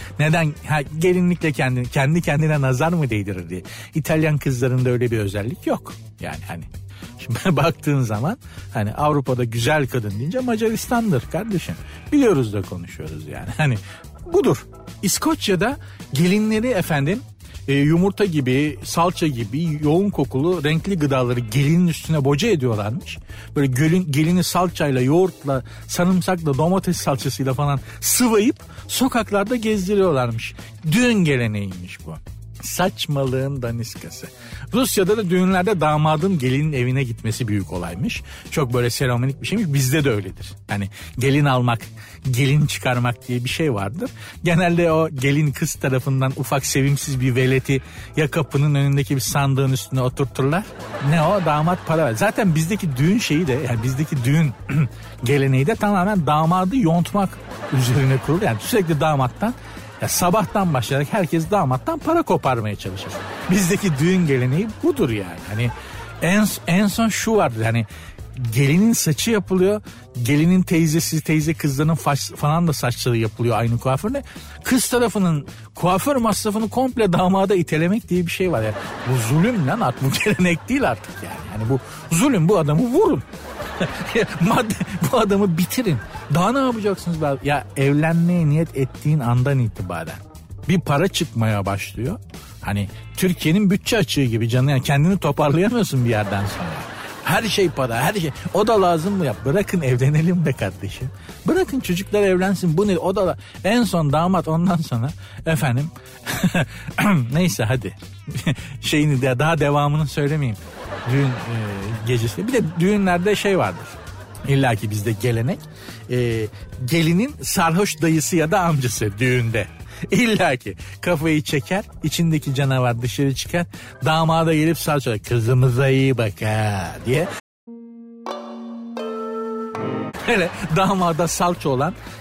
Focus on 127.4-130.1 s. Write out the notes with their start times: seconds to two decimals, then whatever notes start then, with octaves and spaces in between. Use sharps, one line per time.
127.67 A#3
128.26 F#4 C#5 D5
128.97 A4 C5 D#5
129.75 A2 C3 D#3 A3 D#6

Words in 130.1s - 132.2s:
Böyle damada salça olan